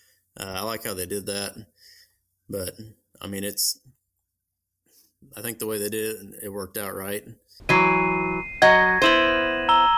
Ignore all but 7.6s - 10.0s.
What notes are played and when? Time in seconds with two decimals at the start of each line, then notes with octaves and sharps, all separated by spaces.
7.69 E3 F#3 C7 D#7
8.62 F#3 D#5 F#5 G#6 A#6
9.02 B3 E4 C5 D#7 E7 F#7
9.69 A#5 E6 G7